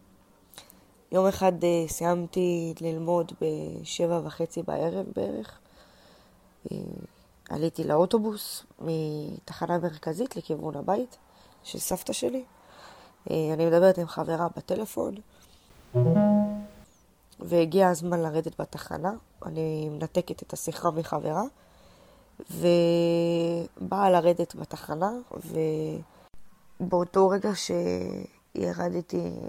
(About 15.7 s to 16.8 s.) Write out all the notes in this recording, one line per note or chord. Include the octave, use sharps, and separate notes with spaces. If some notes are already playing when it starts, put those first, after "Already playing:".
B2
E3
G#3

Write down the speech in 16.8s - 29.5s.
והגיע הזמן לרדת בתחנה. אני מנתקת את השיחה מחברה, ובאה לרדת בתחנה, ובאותו רגע שירדתי